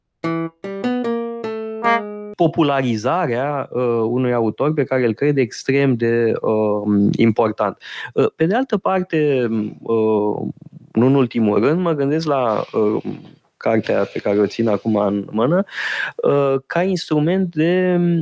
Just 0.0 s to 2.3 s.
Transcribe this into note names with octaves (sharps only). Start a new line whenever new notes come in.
E3
G3
B3
A#3
A3
G#3 A#3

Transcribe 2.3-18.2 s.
popularizarea uh, unui autor pe care îl cred extrem de uh, important. Uh, pe de altă parte, uh, nu în ultimul rând, mă gândesc la uh, cartea pe care o țin acum în mână, uh, ca instrument de